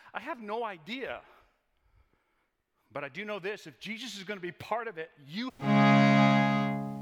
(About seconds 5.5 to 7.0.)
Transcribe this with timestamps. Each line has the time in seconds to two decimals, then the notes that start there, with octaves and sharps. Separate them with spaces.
5.64 C#3 G#3 G#4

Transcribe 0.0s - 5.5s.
I have no idea. But I do know this if Jesus is going to be part of it, you